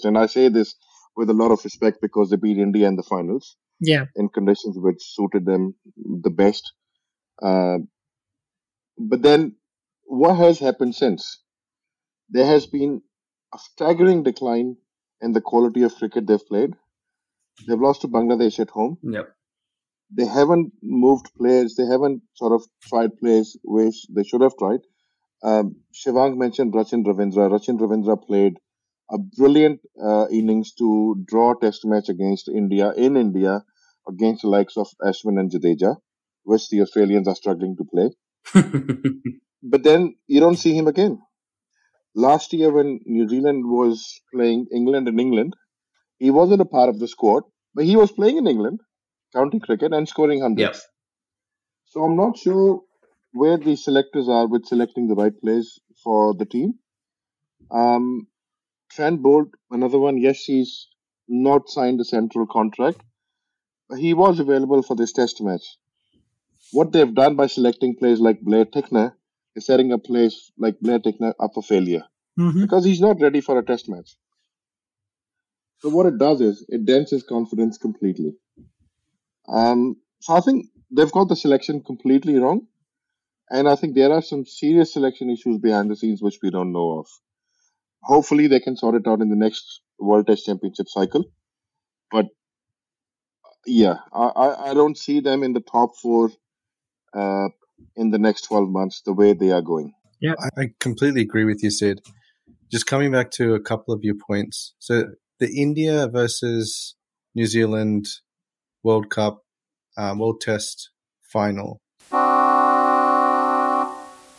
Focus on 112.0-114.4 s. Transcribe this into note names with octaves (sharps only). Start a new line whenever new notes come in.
C4 D4 F#4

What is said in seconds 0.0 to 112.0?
And I say this with a lot of respect because they beat India in the finals Yeah. in conditions which suited them the best. Uh, but then what has happened since? There has been a staggering decline in the quality of cricket they've played. They've lost to Bangladesh at home. Yep. They haven't moved players. They haven't sort of tried players which they should have tried. Um, Shivank mentioned Rachin Ravindra. Rachin Ravindra played a brilliant uh, innings to draw a test match against India in India against the likes of Ashwin and Jadeja, which the Australians are struggling to play. But then you don't see him again. Last year, when New Zealand was playing England in England, he wasn't a part of the squad, but he was playing in England. County cricket and scoring hundreds. Yep. So I'm not sure where the selectors are with selecting the right players for the team. Um, Trent Boult, another one. Yes, he's not signed a central contract. He was available for this test match. What they've done by selecting players like Blair Tickner is setting a place like Blair Tickner up for failure hmm because he's not ready for a test match. So what it does is it dents his confidence completely. Um, so I think they've got the selection completely wrong, and I think there are some serious selection issues behind the scenes which we don't know of. Hopefully, they can sort it out in the next World Test Championship cycle. But yeah, I, I, I don't see them in the top four uh, in the next 12 months the way they are going. Yeah, I completely agree with you, Sid. Just coming back to a couple of your points. So the India versus New Zealand World Cup, um, World Test final.